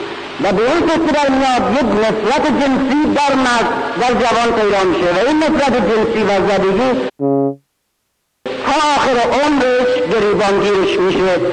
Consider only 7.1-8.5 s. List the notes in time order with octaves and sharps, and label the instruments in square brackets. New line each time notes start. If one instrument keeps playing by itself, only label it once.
[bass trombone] C#3